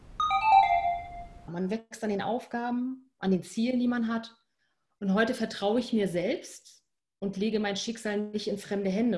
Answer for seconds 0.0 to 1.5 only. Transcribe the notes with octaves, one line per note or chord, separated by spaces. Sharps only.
D#6
G5
A5
G5
F5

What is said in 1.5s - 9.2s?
Man wächst an den Aufgaben, an den Zielen, die man hat. Und heute vertraue ich mir selbst und lege mein Schicksal nicht in fremde Hände.